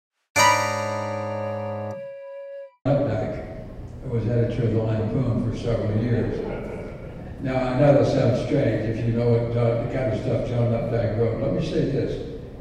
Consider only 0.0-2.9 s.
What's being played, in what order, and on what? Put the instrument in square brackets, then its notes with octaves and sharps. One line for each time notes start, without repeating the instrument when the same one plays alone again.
[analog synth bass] G#2 [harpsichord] D4 D#4 A#5 [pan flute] C#5 [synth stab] B5 D7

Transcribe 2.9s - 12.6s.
Updike, who was editor of the Lampoon for several years. Now, I know that sounds strange if you know what John, the kind of stuff John Updike wrote. Let me say this.